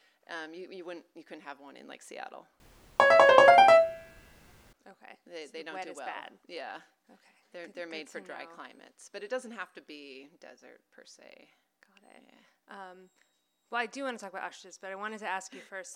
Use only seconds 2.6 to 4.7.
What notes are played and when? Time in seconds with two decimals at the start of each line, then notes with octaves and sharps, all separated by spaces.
3.00 C#5
3.10 E5
3.20 C#5
3.29 C5
3.38 C#5
3.48 F5
3.58 G5
3.68 E5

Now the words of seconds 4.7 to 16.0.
Okay. They so they don't do well. Bad. Yeah. Okay. They're they're made for dry know. climates, but it doesn't have to be desert per se. Got it. Yeah. Um, well, I do want to talk about ostriches, but I wanted to ask you first.